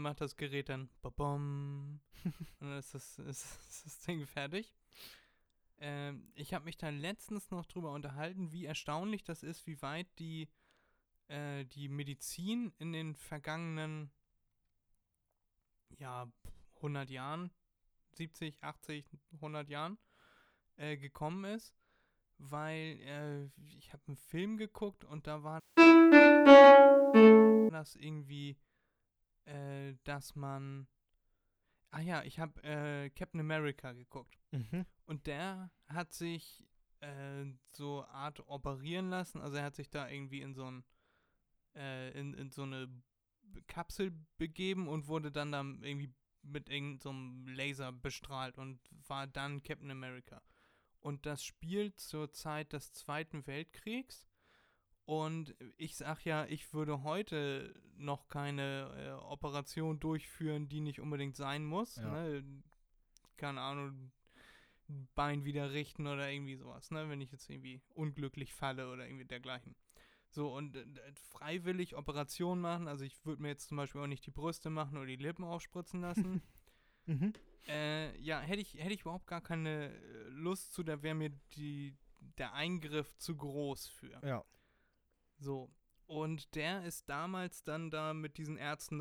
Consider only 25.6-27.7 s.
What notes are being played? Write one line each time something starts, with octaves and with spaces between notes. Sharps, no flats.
E4
D4
C#4
A3